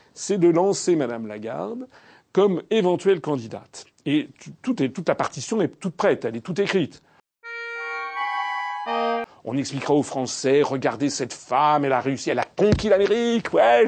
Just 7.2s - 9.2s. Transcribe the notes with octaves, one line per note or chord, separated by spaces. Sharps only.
A#4
G5 C#6
G#5 B5
A#3 D#5 G5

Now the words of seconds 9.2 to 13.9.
On expliquera aux Français, regardez cette femme, elle a réussi, elle a conquis l'Amérique, ouais,